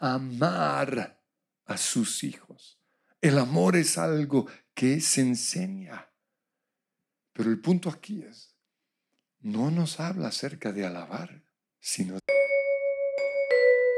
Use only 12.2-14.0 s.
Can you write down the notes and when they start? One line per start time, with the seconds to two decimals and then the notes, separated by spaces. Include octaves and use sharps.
12.29 C#5
13.18 C#5
13.51 B4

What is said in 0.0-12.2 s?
amar a sus hijos. El amor es algo que se enseña. Pero el punto aquí es, no nos habla acerca de alabar sino